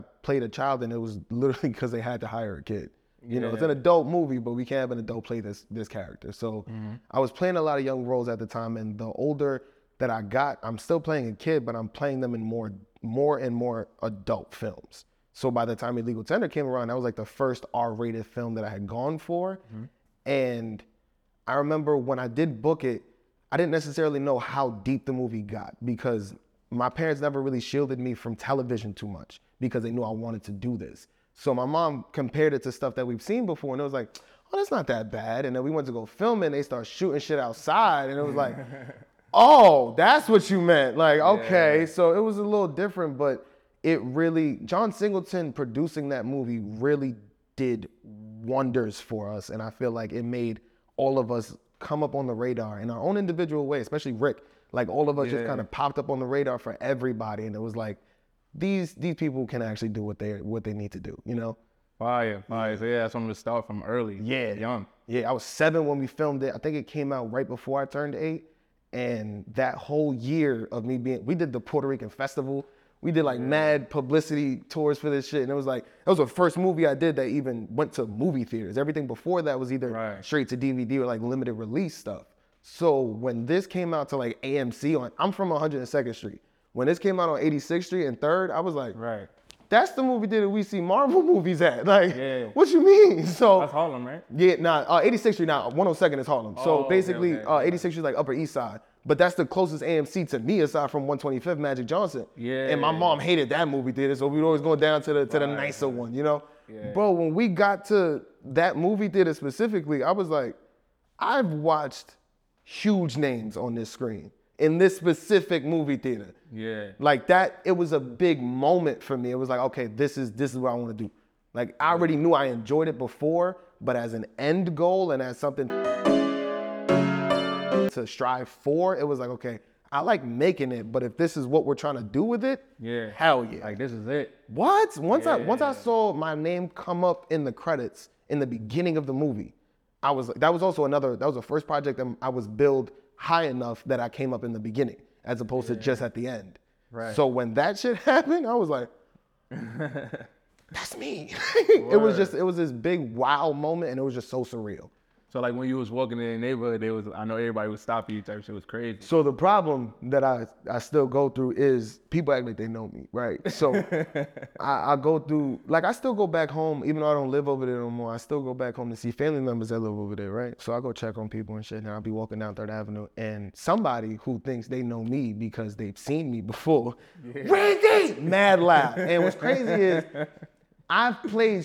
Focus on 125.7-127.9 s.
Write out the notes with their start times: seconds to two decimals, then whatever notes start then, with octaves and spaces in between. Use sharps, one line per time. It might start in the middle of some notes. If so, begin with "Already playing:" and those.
Already playing: E3 G3 B3
125.84 D#5
126.05 E3 G#3 C#4 D5
126.89 C#3 F#3 A3 C#5
127.30 D5
127.72 G3 C4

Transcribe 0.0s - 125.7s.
played a child in, it was literally because they had to hire a kid. You know, it's an adult movie, but we can't have an adult play this this character. So mm-hmm. I was playing a lot of young roles at the time, and the older that I got, I'm still playing a kid, but I'm playing them in more more and more adult films. So by the time Illegal Tender came around, that was like the first R-rated film that I had gone for, mm-hmm. and I remember when I did book it, I didn't necessarily know how deep the movie got because my parents never really shielded me from television too much because they knew I wanted to do this. So my mom compared it to stuff that we've seen before, and it was like, oh, that's not that bad. And then we went to go film it, and they start shooting shit outside, and it was like, Oh, that's what you meant. Like, okay, so it was a little different, but it really John Singleton producing that movie really did wonders for us, and I feel like it made all of us come up on the radar in our own individual way, especially Rick. Like all of us just kind of popped up on the radar for everybody, and it was like these these people can actually do what they what they need to do, you know. Fire, fire. So yeah, that's when we start from early. Yeah. young. Yeah, I was seven when we filmed it. I think it came out right before I turned eight. And that whole year of me being, we did the Puerto Rican festival. We did like mad publicity tours for this shit. And it was like, that was the first movie I did that even went to movie theaters. Everything before that was either Right. straight to DVD or like limited release stuff. So when this came out to like AMC on, I'm from 102nd Street. When this came out on 86th Street and 3rd, I was like, Right. that's the movie theater we see Marvel movies at. Like, Yeah. what you mean? So That's Harlem, right? yeah, nah, uh, 86th Street now, 102nd is Harlem. Oh, So basically, okay, uh, 86th Street is like Upper East Side. But that's the closest AMC to me aside from 125th Magic Johnson. Yeah. And my mom hated that movie theater, so we'd always go down to the to the Right. nicer one, you know? Yeah. Bro, when we got to that movie theater specifically, I was like, I've watched huge names on this screen in this specific movie theater. Yeah. Like that, it was a big moment for me. It was like, okay, this is this is what I want to do. Like I already knew I enjoyed it before, but as an end goal and as something